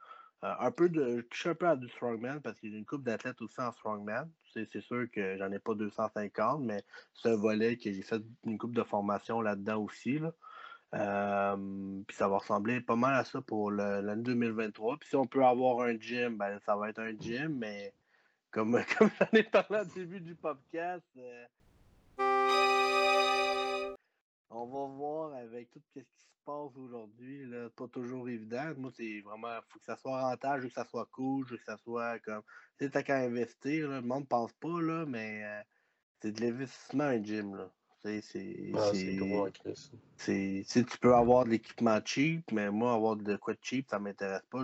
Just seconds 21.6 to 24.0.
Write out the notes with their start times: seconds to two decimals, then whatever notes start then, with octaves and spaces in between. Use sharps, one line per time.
22.18 C4 G4
22.47 D5 D#6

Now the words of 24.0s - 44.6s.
on va voir avec tout ce qui se passe aujourd'hui. Pas toujours évident. Moi, c'est vraiment. faut que ça soit rentable, que ça soit cool, que ça soit comme. Tu sais, t'as qu'à investir. Le monde pense pas, là, mais euh, c'est de l'investissement un gym. Là. C'est, c'est, ah, c'est gros, c'est, tu peux avoir de l'équipement cheap, mais moi, avoir de quoi de cheap, ça m'intéresse pas.